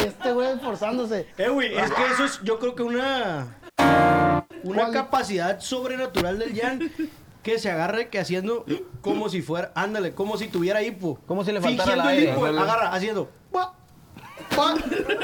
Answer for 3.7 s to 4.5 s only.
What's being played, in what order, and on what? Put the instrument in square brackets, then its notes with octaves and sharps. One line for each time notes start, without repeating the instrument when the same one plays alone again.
[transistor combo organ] F2 D3 [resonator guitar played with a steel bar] D#3 A#3 C#4 [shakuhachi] F5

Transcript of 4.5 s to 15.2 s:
una ¿Cuál? capacidad sobrenatural del Jan que se agarre que haciendo como si fuera, ándale, como si tuviera hipo. Como si le faltara Fingiendo aire. hipo, agarra, haciendo. Va, va,